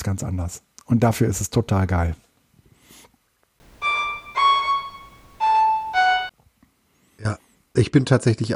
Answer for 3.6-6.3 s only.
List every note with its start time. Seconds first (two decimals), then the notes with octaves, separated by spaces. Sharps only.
3.83 D6
4.36 C#6
5.41 A5
5.95 F#5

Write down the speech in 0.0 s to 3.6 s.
ganz anders. Und dafür ist es total geil.